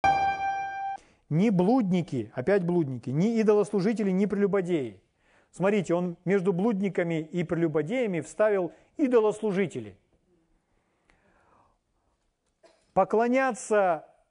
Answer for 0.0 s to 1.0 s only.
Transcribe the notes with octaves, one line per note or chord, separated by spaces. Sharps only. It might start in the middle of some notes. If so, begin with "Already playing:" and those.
G5